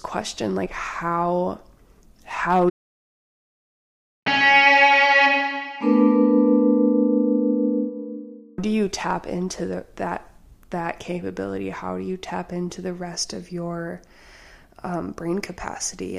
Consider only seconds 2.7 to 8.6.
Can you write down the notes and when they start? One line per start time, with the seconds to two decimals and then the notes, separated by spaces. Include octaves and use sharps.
4.28 C#4
5.81 A3 B3 D4 A#4 B4